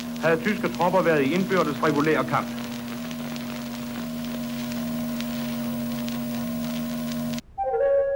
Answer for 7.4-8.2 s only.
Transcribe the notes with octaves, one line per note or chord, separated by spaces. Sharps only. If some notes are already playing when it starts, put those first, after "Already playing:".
G5
C5
A#4
C#5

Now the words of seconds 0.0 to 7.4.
havde tyske tropper været i indbyrdes regulær kamp.